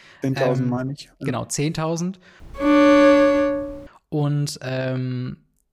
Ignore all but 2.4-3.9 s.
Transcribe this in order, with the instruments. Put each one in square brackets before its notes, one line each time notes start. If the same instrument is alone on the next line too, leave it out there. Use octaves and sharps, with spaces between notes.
[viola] D4 C#5